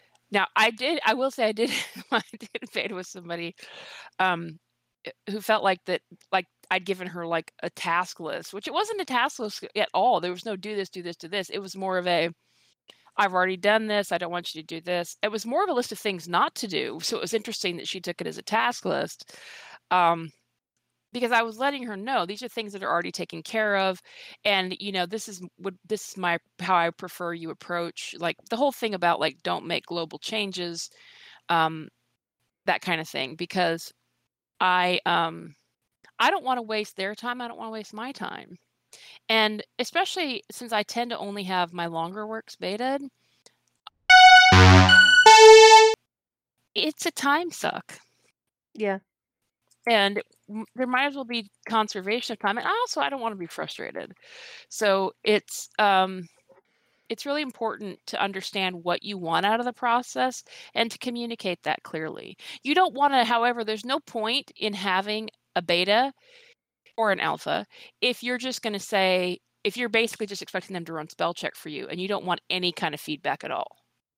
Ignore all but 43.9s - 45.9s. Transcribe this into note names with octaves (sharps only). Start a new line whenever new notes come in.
F#5
F#2
F#6
A4